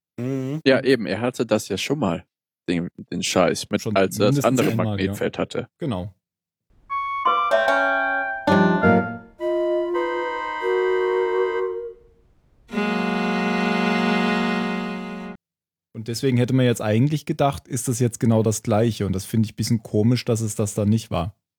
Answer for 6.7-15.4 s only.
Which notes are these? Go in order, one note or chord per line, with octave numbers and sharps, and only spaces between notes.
C#6
B4 F5 C6 D6
A3 C#5 E5 G5 A5
C#4 E5 A#5
C3 F3 G3 D4 D#4 C#5 A5
A2 F#3 A#3 D#5 F5
F4 D#5 B5
D#4 B4 C5 B5
F#4 A#4
F#3 G#3 A#3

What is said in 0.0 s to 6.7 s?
Mhm. Ja, eben, er hatte das ja schon mal, den, den Scheiß, mit, Schon als er das andere einmal, Magnetfeld hatte. Genau.